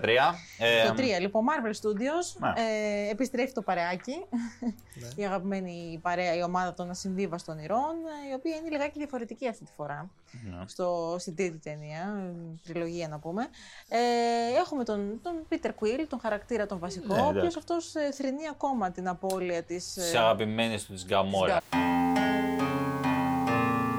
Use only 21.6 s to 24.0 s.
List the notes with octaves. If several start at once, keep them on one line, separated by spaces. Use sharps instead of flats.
F2
G#3
C#3
F2
A#2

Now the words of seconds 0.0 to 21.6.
Φύλακε του Γαλαξία 3. Ε, Το 3, λοιπόν, Marvel Studios. Ναι. Ε, επιστρέφει το παρεάκι. η αγαπημένη παρέα, η ομάδα των ασυμβίβαστων ηρών, ε, η οποία είναι λιγάκι διαφορετική αυτή τη φορά. Ναι. Στο, στην τρίτη ταινία, ε, τριλογία να πούμε. Ε, έχουμε τον, τον Peter Quill, τον χαρακτήρα τον βασικό, Ναι, ο οποίος εντάξει. αυτός ε, θρυνεί ακόμα την απώλεια της. Της αγαπημένης του της Γκαμόρα.